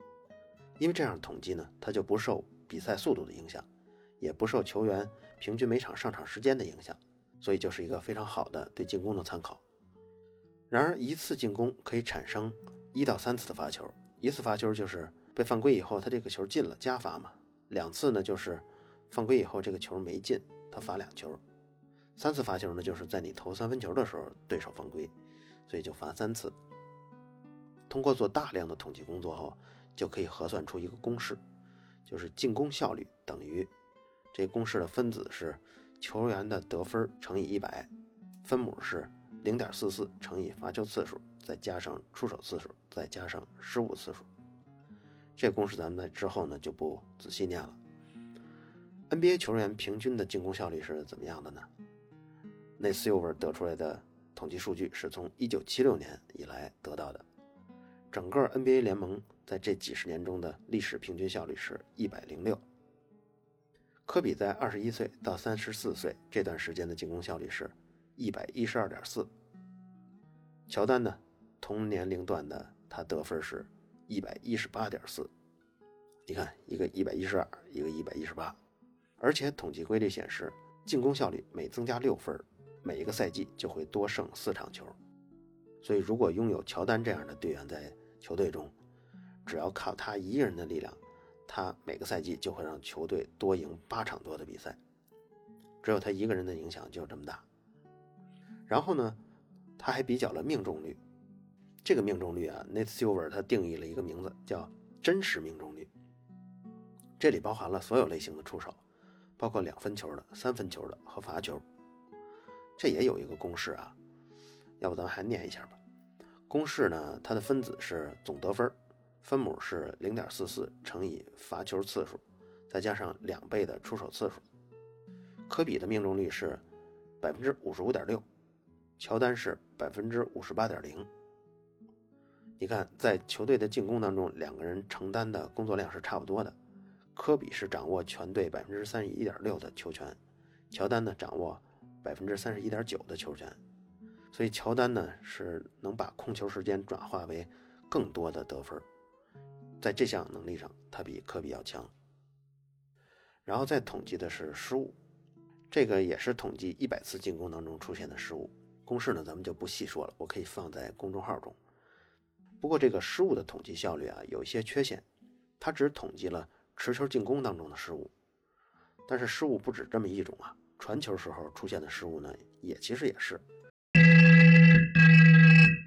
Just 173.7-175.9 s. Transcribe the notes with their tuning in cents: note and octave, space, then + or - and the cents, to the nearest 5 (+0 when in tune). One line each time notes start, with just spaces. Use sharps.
E3 +10
E3 -25